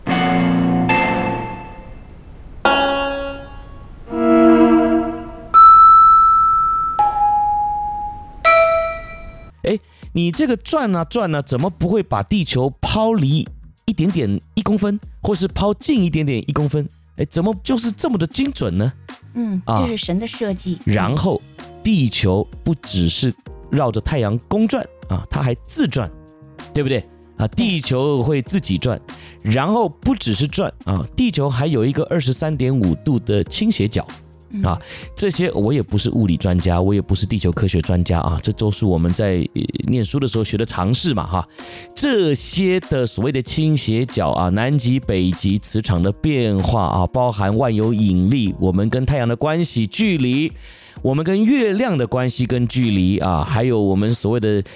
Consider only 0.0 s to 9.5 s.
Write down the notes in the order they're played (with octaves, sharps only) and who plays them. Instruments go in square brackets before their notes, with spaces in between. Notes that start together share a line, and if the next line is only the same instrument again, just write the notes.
[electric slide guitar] A#2 F3 C4 C#5 F#5
F#2 A#2 C5 A5
[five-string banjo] C#4
[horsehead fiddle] A#3 E4
[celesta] E6
G#5
[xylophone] E5 E6 D7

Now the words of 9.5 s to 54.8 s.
哎，你这个转啊转啊，怎么不会把地球抛离一点点一公分，或是抛近一点点一公分？哎，怎么就是这么的精准呢？嗯，这是神的设计。啊，然后，地球不只是绕着太阳公转啊，它还自转，对不对啊？地球会自己转，然后不只是转啊，地球还有一个二十三点五度的倾斜角。啊，这些我也不是物理专家，我也不是地球科学专家啊，这都是我们在念书的时候学的常识嘛哈。这些的所谓的倾斜角啊，南极、北极磁场的变化啊，包含万有引力，我们跟太阳的关系、距离。我们跟月亮的关系跟距离啊，还有我们所谓的